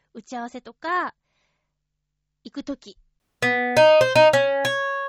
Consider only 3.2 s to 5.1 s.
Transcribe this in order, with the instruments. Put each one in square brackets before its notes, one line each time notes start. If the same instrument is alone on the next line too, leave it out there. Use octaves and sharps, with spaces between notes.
[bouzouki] B3
D#4
C5
D#4
C#4
C#5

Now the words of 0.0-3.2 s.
打ち合わせとか、行くとき、